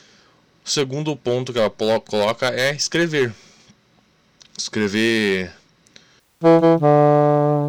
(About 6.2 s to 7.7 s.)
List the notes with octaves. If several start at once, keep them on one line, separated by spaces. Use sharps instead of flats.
E3
E3
D3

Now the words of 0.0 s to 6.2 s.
O segundo ponto que ela coloca é escrever. Escrever